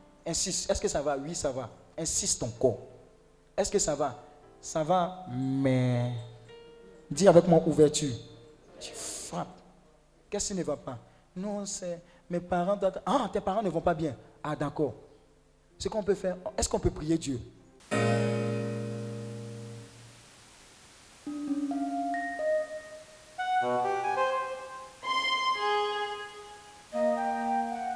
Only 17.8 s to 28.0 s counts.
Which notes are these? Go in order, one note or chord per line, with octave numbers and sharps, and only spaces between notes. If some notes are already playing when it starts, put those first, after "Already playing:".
A#2 C#3 G#3
D4
C#4
F5
A#6
D#5
F#5
B2
G4
G#5
C5
C6
G#4
A#3 D#5
G5
F#5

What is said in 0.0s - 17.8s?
Insiste, est-ce que ça va? Oui, ça va. Insiste encore. Est-ce que ça va? Ça va, mais. Dis avec moi ouverture. Tu frappes. Qu'est-ce qui ne va pas? Non, c'est mes parents. doivent- Ah, tes parents ne vont pas bien. Ah, d'accord. Ce qu'on peut faire, est-ce qu'on peut prier Dieu